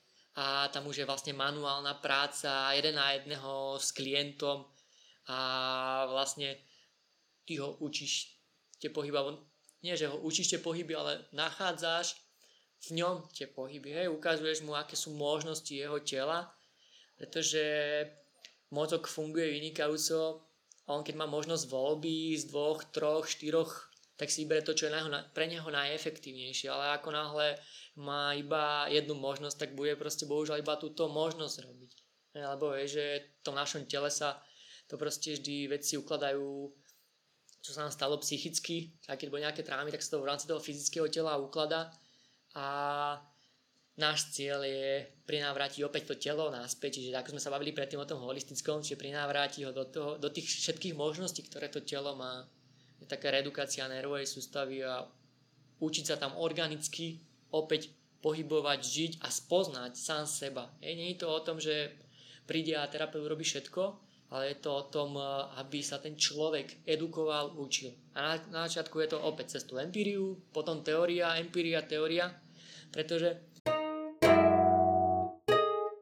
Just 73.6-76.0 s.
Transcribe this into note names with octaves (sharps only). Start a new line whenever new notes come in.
D#4
F#2 G#3 E4
G#4 D#5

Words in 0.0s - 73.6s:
A tam už je vlastne manuálna práca jeden na jedného s klientom. A vlastne ty ho učíš tie pohyby, nie že ho učíš tie pohyby, ale nachádzaš v ňom tie pohyby, hej, ukazuješ mu, aké sú možnosti jeho tela, pretože mozog funguje vynikajúco. A on keď má možnosť voľby z dvoch, troch, štyroch tak si vyberie to, čo je pre neho najefektívnejšie. Ale ako náhle má iba jednu možnosť, tak bude proste bohužiaľ iba túto možnosť robiť. Lebo vie, že v tom našom tele sa to proste vždy veci ukladajú, čo sa nám stalo psychicky, a keď boli nejaké trámy, tak sa to v rámci toho fyzického tela ukladá a náš cieľ je prinávrátiť opäť to telo naspäť, čiže ako sme sa bavili predtým o tom holistickom, čiže prinávrátiť ho do, toho, do tých všetkých možností, ktoré to telo má je taká redukácia nervovej sústavy a učiť sa tam organicky opäť pohybovať, žiť a spoznať sám seba. Je, nie je to o tom, že príde a terapeut robí všetko, ale je to o tom, eh, aby sa ten človek edukoval, učil. A na, na začiatku je to opäť cez tú empíriu, potom teória, empíria, teória, pretože